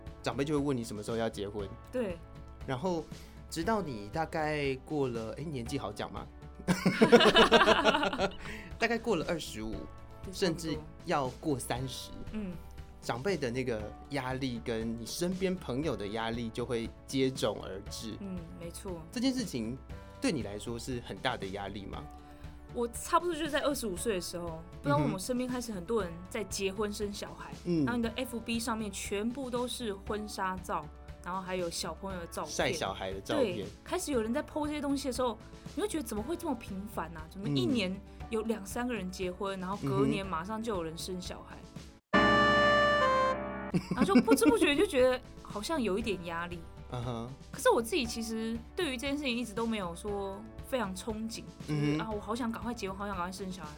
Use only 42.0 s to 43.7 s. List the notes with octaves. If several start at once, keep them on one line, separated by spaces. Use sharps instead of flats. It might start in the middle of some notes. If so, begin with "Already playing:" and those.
C2 A#2 G#3 D4 D5
C5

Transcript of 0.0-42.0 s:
长辈就会问你什么时候要结婚。对。然后。直到你大概过了，哎、欸，年纪好讲吗？大概过了二十五，甚至要过三十，嗯，长辈的那个压力跟你身边朋友的压力就会接踵而至。嗯，没错。这件事情对你来说是很大的压力吗？我差不多就是在二十五岁的时候，不知道为什么身边开始很多人在结婚生小孩，嗯，然后你的 FB 上面全部都是婚纱照。然后还有小朋友的照片，晒小孩的照片。对，开始有人在 po 这些东西的时候，你会觉得怎么会这么频繁呢、啊？怎么一年有两三个人结婚，然后隔年马上就有人生小孩，嗯、